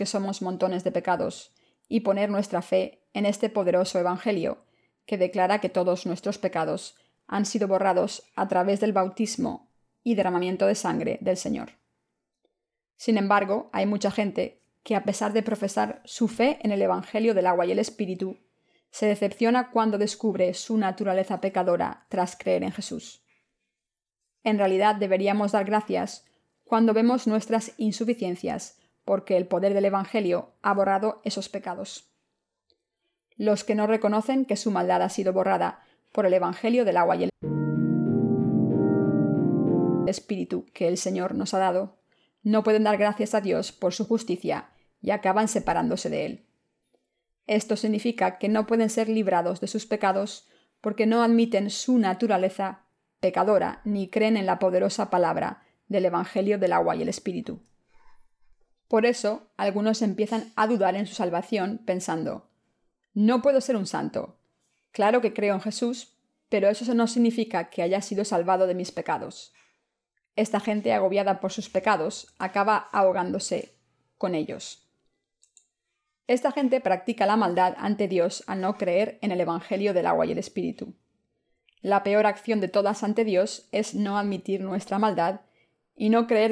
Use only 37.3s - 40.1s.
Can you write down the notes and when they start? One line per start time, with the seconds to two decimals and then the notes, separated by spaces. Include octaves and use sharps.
37.42 D3 G3 A#3 D#4 A#4
37.74 F3 A#3 D#4
38.06 A#2 A3 C4 G4
38.38 C3 F3 A3 D4
38.70 G3 A#3 D#4 G4 A#4
39.02 D#3 A3 D4
39.35 G3 C4 F4
39.67 F3 C4 F4 A4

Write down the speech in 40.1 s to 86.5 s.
Espíritu que el Señor nos ha dado, no pueden dar gracias a Dios por su justicia y acaban separándose de Él. Esto significa que no pueden ser librados de sus pecados porque no admiten su naturaleza pecadora ni creen en la poderosa palabra del Evangelio del agua y el Espíritu. Por eso, algunos empiezan a dudar en su salvación pensando, no puedo ser un santo. Claro que creo en Jesús, pero eso no significa que haya sido salvado de mis pecados. Esta gente agobiada por sus pecados acaba ahogándose con ellos. Esta gente practica la maldad ante Dios al no creer en el Evangelio del agua y el Espíritu. La peor acción de todas ante Dios es no admitir nuestra maldad y no creer